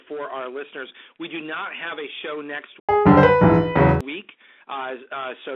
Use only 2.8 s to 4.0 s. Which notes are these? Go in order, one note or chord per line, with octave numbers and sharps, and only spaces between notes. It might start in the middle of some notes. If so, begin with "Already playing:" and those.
G#4
F#1 F#2 D3 G3
C5
B4
A#1 G#2 E3
E2 C#3 F#3